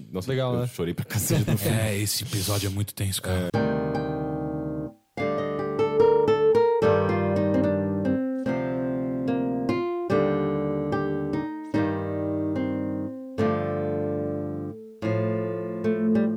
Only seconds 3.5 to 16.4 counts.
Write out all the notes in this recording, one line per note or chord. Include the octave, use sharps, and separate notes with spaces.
D2 C3 D#3 G3 G5
G5
D2 D3 G3 F5
D#5
G4
A4
A#4
A4
A#4
G2 D#3 G3 A4
F4
D#4
C4
D4
C4
D2 C3 F3 C4
A#3
F4
D#2 D3 G3 G4
G4
D#4
G2 D#3 G3 D#4
C4
G2 D3 F3 A3
A2 F3
A3
G3